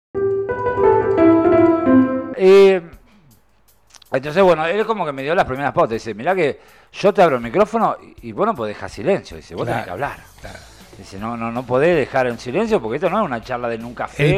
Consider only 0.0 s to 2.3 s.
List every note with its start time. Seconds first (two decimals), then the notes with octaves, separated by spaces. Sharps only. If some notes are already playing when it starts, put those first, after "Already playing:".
0.15 G4
0.49 B4
0.66 B4
0.77 G4
0.83 A4
1.00 G4
1.18 E4
1.44 F4
1.52 E4
1.86 C4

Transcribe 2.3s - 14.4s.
Eh, entonces, bueno, él como que me dio las primeras pautas. Dice, mirá que yo te abro el micrófono y, y vos no podés dejar silencio. Dice, vos tenés que Claro, hablar. claro. Dice, no, no, no podés dejar en silencio porque esto no es una charla de nunca café.